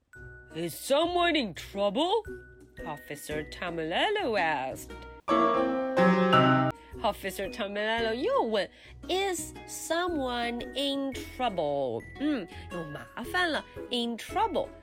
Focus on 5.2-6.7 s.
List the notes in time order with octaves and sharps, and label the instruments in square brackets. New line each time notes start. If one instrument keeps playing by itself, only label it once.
[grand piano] A#3 E4 C#5 D6
C4 G5
F#3 G4 C5
C3 D#4 G5 E6 F#6 F7